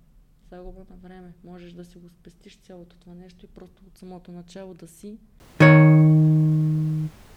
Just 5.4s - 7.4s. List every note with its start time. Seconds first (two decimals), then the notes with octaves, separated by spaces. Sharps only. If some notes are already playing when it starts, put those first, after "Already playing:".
5.60 D#3 C#5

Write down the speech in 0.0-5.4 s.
загуба на време. Можеш да си го спестиш цялото това нещо и просто от самото начало да си